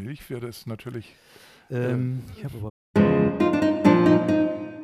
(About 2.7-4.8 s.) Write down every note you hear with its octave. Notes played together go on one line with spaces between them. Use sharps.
E2 C#3 F3 G#3
D#4 F4
D4
D#4
A#2 F3 A#3 D4
D#4
D#4